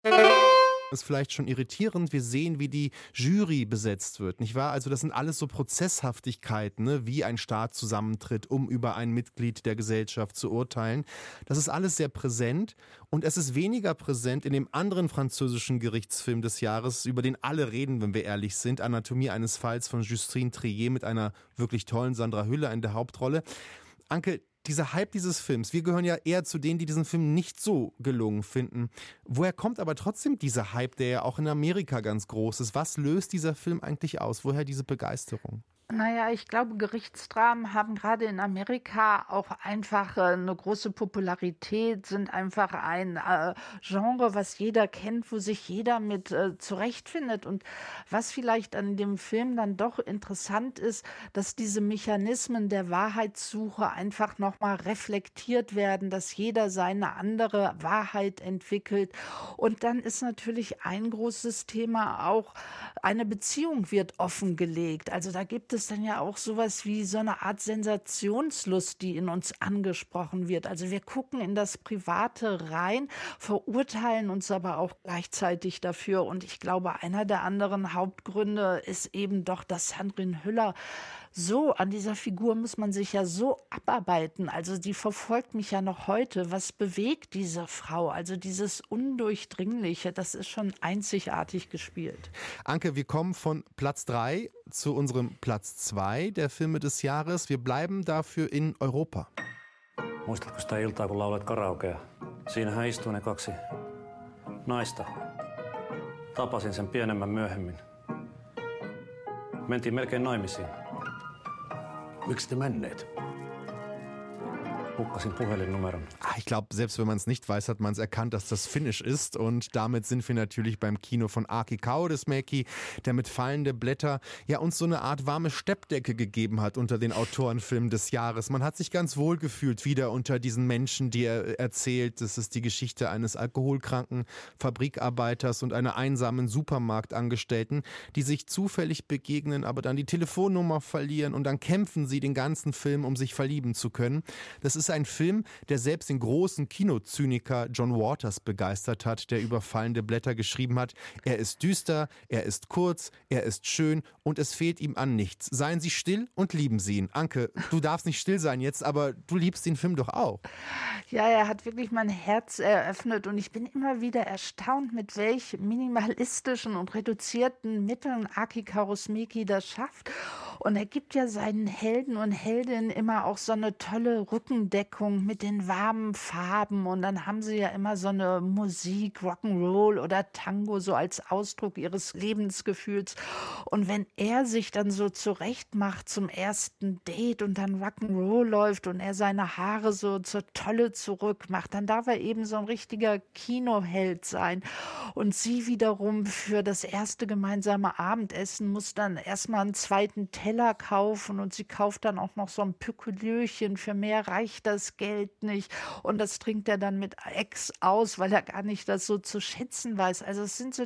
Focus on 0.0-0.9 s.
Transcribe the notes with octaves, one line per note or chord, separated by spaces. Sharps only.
A3
F#4
A3
G4
C5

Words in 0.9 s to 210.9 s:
ist vielleicht schon irritierend. Wir sehen, wie die Jury besetzt wird, nicht wahr? Also das sind alles so Prozesshaftigkeiten, ne? wie ein Staat zusammentritt, um über ein Mitglied der Gesellschaft zu urteilen. Das ist alles sehr präsent und es ist weniger präsent in dem anderen französischen Gerichtsfilm des Jahres, über den alle reden, wenn wir ehrlich sind, Anatomie eines Falls von Justine Trier mit einer wirklich tollen Sandra Hüller in der Hauptrolle. Anke, dieser Hype dieses Films, wir gehören ja eher zu denen, die diesen Film nicht so gelungen finden. Woher kommt aber trotzdem dieser Hype, der ja auch in Amerika ganz groß ist? Was löst dieser Film eigentlich aus? Woher diese Begeisterung? Naja, ich glaube, Gerichtsdramen haben gerade in Amerika auch einfach äh, eine große Popularität, sind einfach ein äh, Genre, was jeder kennt, wo sich jeder mit äh, zurechtfindet. Und was vielleicht an dem Film dann doch interessant ist, dass diese Mechanismen der Wahrheitssuche einfach nochmal reflektiert werden, dass jeder seine andere Wahrheit entwickelt. Und dann ist natürlich ein großes Thema auch, eine Beziehung wird offengelegt. Also da gibt es dann ja auch sowas wie so eine Art Sensationslust, die in uns angesprochen wird. Also wir gucken in das Private rein, verurteilen uns aber auch gleichzeitig dafür. Und ich glaube, einer der anderen Hauptgründe ist eben doch, dass Sandrine Hüller so, an dieser Figur muss man sich ja so abarbeiten. Also die verfolgt mich ja noch heute. Was bewegt diese Frau? Also dieses Undurchdringliche, das ist schon einzigartig gespielt. Anke, wir kommen von Platz drei zu unserem Platz zwei der Filme des Jahres. Wir bleiben dafür in Europa. Muistatko sitä iltaa, kun laulat karaokea? Siinähän istuu ne kaksi naista. Tapasin sen pienemmän myöhemmin. Mentiin melkein naimisiin. mixed amendment. Hukkasin puhelinnumeron. Ah, ich glaube, selbst wenn man es nicht weiß, hat man es erkannt, dass das Finnisch ist. Und damit sind wir natürlich beim Kino von Aki Kaurismäki, der mit fallende Blätter ja uns so eine Art warme Steppdecke gegeben hat unter den Autorenfilmen des Jahres. Man hat sich ganz wohl gefühlt wieder unter diesen Menschen, die er erzählt. Das ist die Geschichte eines alkoholkranken Fabrikarbeiters und einer einsamen Supermarktangestellten, die sich zufällig begegnen, aber dann die Telefonnummer verlieren und dann kämpfen sie den ganzen Film, um sich verlieben zu können. Das ist ein Film, der selbst den großen Kinozyniker John Waters begeistert hat, der über fallende Blätter geschrieben hat. Er ist düster, er ist kurz, er ist schön und es fehlt ihm an nichts. Seien Sie still und lieben Sie ihn. Anke, du darfst nicht still sein jetzt, aber du liebst den Film doch auch. Ja, er hat wirklich mein Herz eröffnet und ich bin immer wieder erstaunt, mit welch minimalistischen und reduzierten Mitteln Aki Kaurismäki das schafft. Und er gibt ja seinen Helden und Heldinnen immer auch so eine tolle Rückendeckung mit den warmen Farben. Und dann haben sie ja immer so eine Musik, Rock'n'Roll oder Tango so als Ausdruck ihres Lebensgefühls. Und wenn er sich dann so zurecht macht zum ersten Date und dann Rock'n'Roll läuft und er seine Haare so zur Tolle zurückmacht, dann darf er eben so ein richtiger Kinoheld sein. Und sie wiederum für das erste gemeinsame Abendessen muss dann erstmal einen zweiten Teller kaufen und sie kauft dann auch noch so ein Pückelürchen. Für mehr reicht das Geld nicht. Und das trinkt er dann mit Ex aus, weil er gar nicht das so zu schätzen weiß. Also es sind so